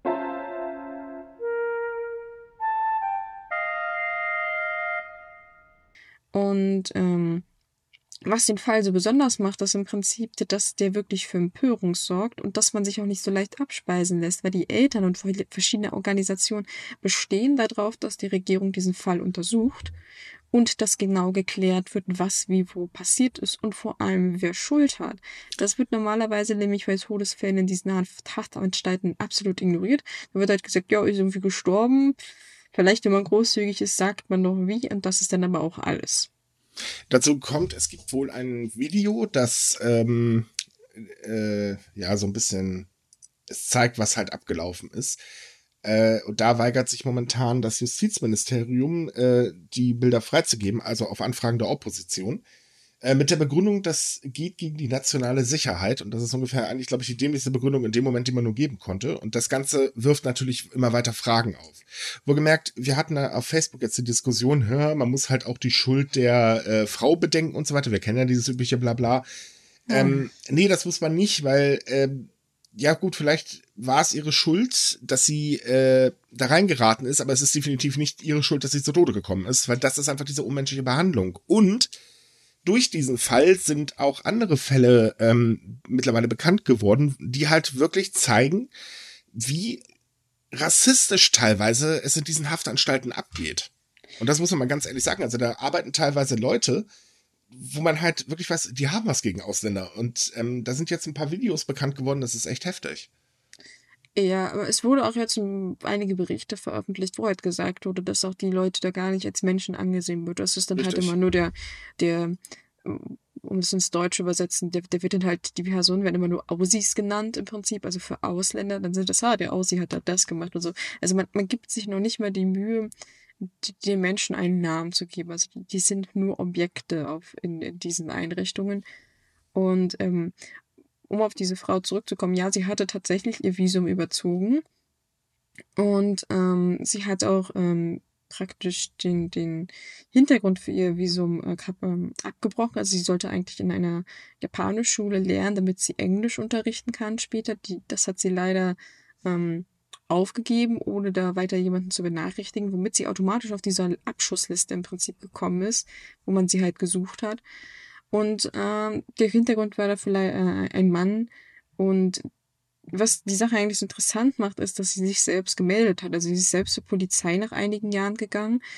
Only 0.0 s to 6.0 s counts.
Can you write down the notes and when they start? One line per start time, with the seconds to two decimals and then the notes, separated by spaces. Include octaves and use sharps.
0.05 C#4 F4 C5 E5 A5 A#5
1.40 A#4
2.61 A5
3.01 G5
3.51 D#5 F5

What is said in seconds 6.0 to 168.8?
Und ähm, was den Fall so besonders macht, ist im Prinzip, dass der wirklich für Empörung sorgt und dass man sich auch nicht so leicht abspeisen lässt, weil die Eltern und verschiedene Organisationen bestehen darauf, dass die Regierung diesen Fall untersucht und dass genau geklärt wird, was wie wo passiert ist und vor allem wer Schuld hat. Das wird normalerweise nämlich bei Todesfällen in diesen Haftanstalten absolut ignoriert. Da wird halt gesagt, ja, ist irgendwie gestorben. Vielleicht, wenn man großzügig ist, sagt man noch wie und das ist dann aber auch alles. Dazu kommt, es gibt wohl ein Video, das ähm, äh, ja so ein bisschen es zeigt, was halt abgelaufen ist. Äh, und da weigert sich momentan das Justizministerium, äh, die Bilder freizugeben, also auf Anfragen der Opposition. Äh, mit der Begründung, das geht gegen die nationale Sicherheit. Und das ist ungefähr eigentlich, glaube ich, die dämlichste Begründung in dem Moment, die man nur geben konnte. Und das Ganze wirft natürlich immer weiter Fragen auf. Wohlgemerkt, wir hatten auf Facebook jetzt die Diskussion, hör, man muss halt auch die Schuld der äh, Frau bedenken und so weiter. Wir kennen ja dieses übliche Blabla. Ähm, nee, das muss man nicht, weil, äh, ja gut, vielleicht war es ihre Schuld, dass sie äh, da reingeraten ist, aber es ist definitiv nicht ihre Schuld, dass sie zu Tode gekommen ist, weil das ist einfach diese unmenschliche Behandlung. Und durch diesen Fall sind auch andere Fälle ähm, mittlerweile bekannt geworden, die halt wirklich zeigen, wie rassistisch teilweise es in diesen Haftanstalten abgeht. Und das muss man mal ganz ehrlich sagen. Also da arbeiten teilweise Leute, wo man halt wirklich weiß, die haben was gegen Ausländer. Und ähm, da sind jetzt ein paar Videos bekannt geworden, das ist echt heftig. Ja, aber es wurde auch jetzt einige Berichte veröffentlicht, wo halt gesagt wurde, dass auch die Leute da gar nicht als Menschen angesehen wird. Das ist dann halt Richtig. halt immer nur der, der, um es ins Deutsche übersetzen, der, der wird dann halt, die Personen werden immer nur Aussies genannt im Prinzip, also für Ausländer, dann sind das, ah, der Aussie hat da das gemacht und so. Also man, man gibt sich noch nicht mal die Mühe, den Menschen einen Namen zu geben. Also die sind nur Objekte auf, in, in diesen Einrichtungen. Und ähm, um auf diese Frau zurückzukommen, ja, sie hatte tatsächlich ihr Visum überzogen. Und ähm, sie hat auch ähm, praktisch den, den Hintergrund für ihr Visum äh, ähm, abgebrochen. Also sie sollte eigentlich in einer Japanischschule lernen, damit sie Englisch unterrichten kann später. Die, das hat sie leider ähm, aufgegeben, ohne da weiter jemanden zu benachrichtigen, womit sie automatisch auf dieser Abschussliste im Prinzip gekommen ist, wo man sie halt gesucht hat. Und äh, der Hintergrund war da vielleicht äh, ein Mann. Und was die Sache eigentlich so interessant macht, ist, dass sie sich selbst gemeldet hat. Also sie ist selbst zur Polizei nach einigen Jahren gegangen